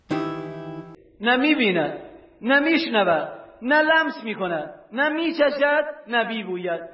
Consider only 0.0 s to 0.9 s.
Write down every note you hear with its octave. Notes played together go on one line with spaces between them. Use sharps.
D#3 E3 D#4 E4 G4